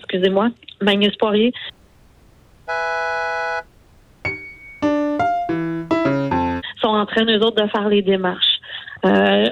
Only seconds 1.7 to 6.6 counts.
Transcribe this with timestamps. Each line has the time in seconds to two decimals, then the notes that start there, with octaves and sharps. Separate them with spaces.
2.68 B4 E5 G#5
4.25 C#7
4.82 D4
5.19 F5
5.49 E3
5.91 E4
6.05 C#3
6.31 F2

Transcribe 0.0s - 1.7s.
excusez-moi, Magnus Poirier,